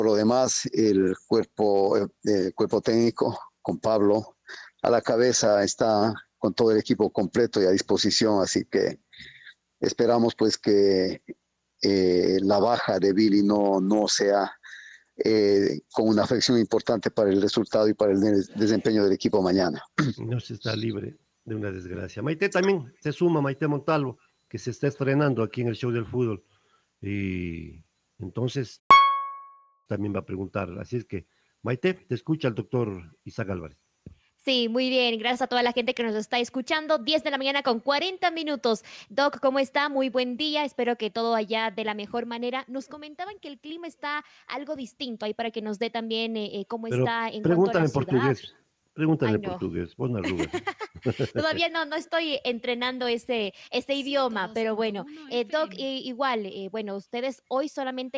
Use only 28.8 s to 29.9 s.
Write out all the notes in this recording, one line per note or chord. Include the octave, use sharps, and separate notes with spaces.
C#6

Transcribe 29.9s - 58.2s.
también va a preguntar. Así es que, Maite, te escucha el doctor Isaac Álvarez. Sí, muy bien. Gracias a toda la gente que nos está escuchando. 10 de la mañana con 40 minutos. Doc, ¿cómo está? Muy buen día. Espero que todo allá de la mejor manera. Nos comentaban que el clima está algo distinto ahí para que nos dé también eh, eh cómo está en cuanto a la en portugués. Pregúntale en portugués, vos no Todavía no, no estoy entrenando ese, ese idioma, pero bueno, eh, Doc, igual, eh, bueno, ustedes hoy solamente